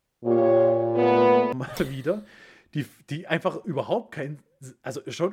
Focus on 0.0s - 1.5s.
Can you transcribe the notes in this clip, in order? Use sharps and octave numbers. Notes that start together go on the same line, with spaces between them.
A#2 F4 G4 C#5
A3 B3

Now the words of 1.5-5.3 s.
mal wieder, die, die einfach überhaupt keinen, also schon